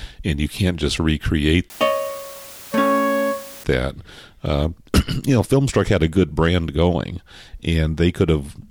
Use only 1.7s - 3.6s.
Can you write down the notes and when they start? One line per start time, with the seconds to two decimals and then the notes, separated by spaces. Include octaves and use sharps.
1.81 C#5 D#5
2.74 A3 C#4 C#5